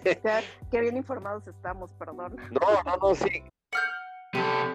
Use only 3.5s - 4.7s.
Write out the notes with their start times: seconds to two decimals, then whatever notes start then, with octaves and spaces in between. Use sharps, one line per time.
3.73 F#5 F6 G6
4.35 C3 G4 A4